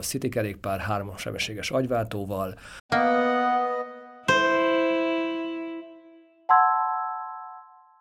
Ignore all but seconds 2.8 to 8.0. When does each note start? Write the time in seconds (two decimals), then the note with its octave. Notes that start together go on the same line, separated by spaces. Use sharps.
2.92 A#3 B3 D#5 F#5
4.28 E4 C5
6.49 F#5 A5 B5 C6 E6 G#6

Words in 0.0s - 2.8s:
city kerékpár három sebességes agyváltóval,